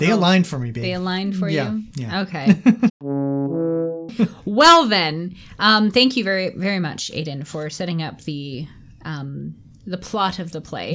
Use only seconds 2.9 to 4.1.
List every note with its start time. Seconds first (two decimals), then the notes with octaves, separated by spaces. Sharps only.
3.03 C#3
3.49 E3